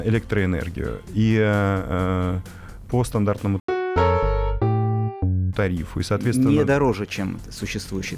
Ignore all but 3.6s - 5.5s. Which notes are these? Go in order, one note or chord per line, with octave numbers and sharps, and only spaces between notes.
F#4
F2 A4 A#4 C#5
G1
A2 G4
F#2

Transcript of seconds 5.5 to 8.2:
тарифу. И, соответственно, не дороже, чем существующий